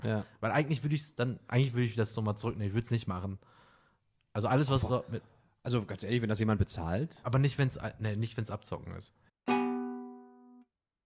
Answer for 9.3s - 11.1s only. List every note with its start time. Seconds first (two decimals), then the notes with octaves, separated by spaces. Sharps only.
9.48 B3 G4 F#5 G#5